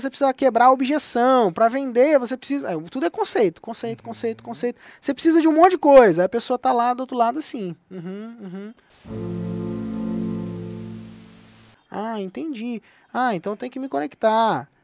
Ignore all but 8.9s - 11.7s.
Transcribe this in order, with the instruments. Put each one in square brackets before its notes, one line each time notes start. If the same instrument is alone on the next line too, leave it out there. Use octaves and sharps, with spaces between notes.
[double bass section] A1 A2 F3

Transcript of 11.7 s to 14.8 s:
Ah, entendi. Ah, então tem que me conectar.